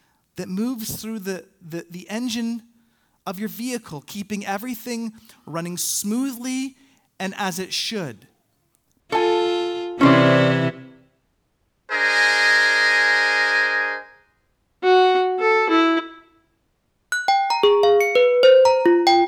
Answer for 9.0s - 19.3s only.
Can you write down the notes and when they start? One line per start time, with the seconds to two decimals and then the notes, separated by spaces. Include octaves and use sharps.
9.12 F4 A4 G#5
10.01 C3 E3 C#4 E4 C5 D5
11.92 D4 G#4 A#4 C5 D#5 G#5
14.83 F#4
15.39 A4
15.69 E4
17.12 F#6
17.28 G5
17.50 A#5
17.63 G#4
17.83 F5
18.01 C#7
18.15 B4
18.43 C5
18.65 A#5
18.86 F4
19.07 G5